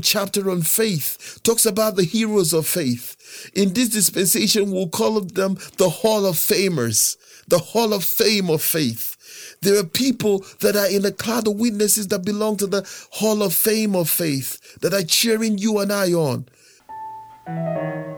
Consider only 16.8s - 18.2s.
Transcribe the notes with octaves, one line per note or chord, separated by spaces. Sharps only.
A5
E3 F#5
E5
D#5
D#3 C#5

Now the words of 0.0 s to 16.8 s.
chapter on faith, talks about the heroes of faith. In this dispensation, we'll call them the Hall of Famers, the Hall of Fame of faith. There are people that are in the cloud of witnesses that belong to the Hall of Fame of faith that are cheering you and I on.